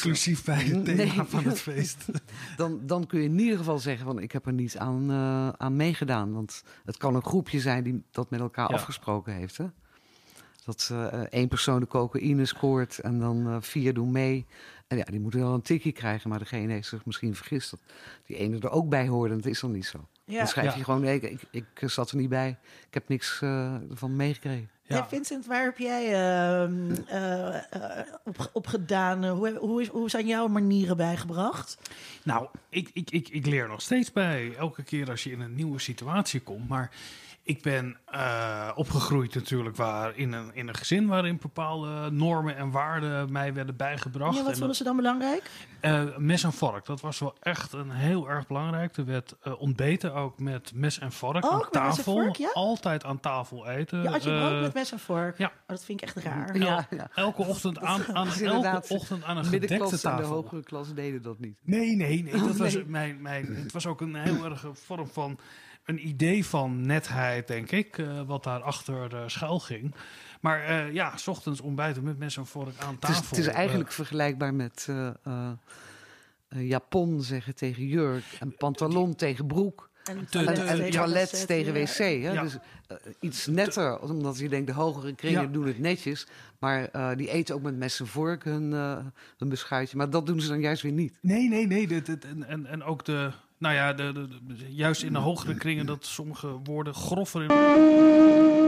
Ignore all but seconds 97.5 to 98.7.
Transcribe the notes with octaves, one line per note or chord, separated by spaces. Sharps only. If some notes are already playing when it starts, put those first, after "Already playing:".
Already playing: D4
D#4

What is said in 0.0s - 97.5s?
inclusief bij het thema nee. van het feest. dan, dan kun je in ieder geval zeggen: van ik heb er niet aan, uh, aan meegedaan. Want het kan een groepje zijn die dat met elkaar ja. afgesproken heeft. Hè? Dat uh, één persoon de cocaïne scoort en dan uh, vier doen mee. En ja, die moeten wel een tikkie krijgen, maar degene heeft zich misschien vergist. Dat die ene er ook bij hoorde, dat is dan niet zo. Ja. Dan schrijf je gewoon, nee, ik, ik, ik, zat er niet bij. Ik heb niks uh, ervan meegekregen. Ja. Vincent, waar heb jij uh, op, op gedaan? Hoe, hoe, is, hoe zijn jouw manieren bijgebracht? Nou, ik, ik, ik, ik leer nog steeds bij. Elke keer als je in een nieuwe situatie komt. Maar ik ben uh, opgegroeid natuurlijk waar in, een, in een gezin waarin bepaalde normen en waarden mij werden bijgebracht. Ja, wat vonden ze dan belangrijk? Uh, mes en vork, dat was wel echt een heel erg belangrijk. Er werd uh, ontbeten ook met mes en vork oh, aan tafel. Vork, ja? Altijd aan tafel eten. Ja, had je brood met mes en vork? Ja. Oh, dat vind ik echt raar. Ja, ja. Elke ochtend aan, aan, elke ochtend aan een gedekte tafel. de hogere klas deden dat niet. Nee, nee, nee. Dat oh, was mijn, mijn, het was ook een heel erg vorm van een idee van netheid, denk ik, uh, wat daarachter uh, schuil ging. Maar uh, ja, s ochtends ontbijten met mensen voor het aan tafel. Het is, het is eigenlijk vergelijkbaar met japon zeggen tegen jurk en pantalon tegen broek. En, toilet, en, en toilet tegen wc. Hè? Ja. Dus uh, iets netter, omdat je denkt de hogere kringen ja. doen het netjes. Maar uh, die eten ook met mes en vork hun, uh, hun beschuitje. Maar dat doen ze dan juist weer niet. Nee, nee, nee. Dit, dit, en, en, en ook de, nou ja, de, de, de, juist in de hogere kringen dat sommige woorden groffer in